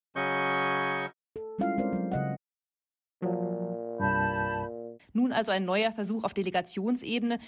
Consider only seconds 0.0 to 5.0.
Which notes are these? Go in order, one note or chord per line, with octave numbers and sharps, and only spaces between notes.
C#3 F#3 C#4 D#5 C#6 G6
A4
G3 G#3 C#4 E4 F4 F5
G#3 C4 C#4 A#4 C5 D5
F#3 G#3
C#3 D#5 F#5
A#2 F3 F#3
C2 G2 A5 B5 G6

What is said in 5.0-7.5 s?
Nun also ein neuer Versuch auf Delegationsebene.